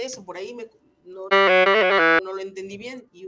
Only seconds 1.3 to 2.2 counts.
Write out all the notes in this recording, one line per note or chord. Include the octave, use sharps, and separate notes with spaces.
G3
F#3
G3
A3
F#3
G3
E3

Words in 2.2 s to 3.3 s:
no, lo entendí bien y